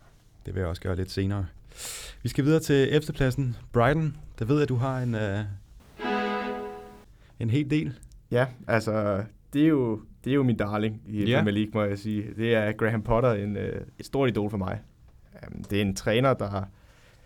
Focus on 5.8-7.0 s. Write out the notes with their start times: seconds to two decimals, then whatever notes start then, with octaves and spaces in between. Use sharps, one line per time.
5.99 G#3 B3 E4 G#4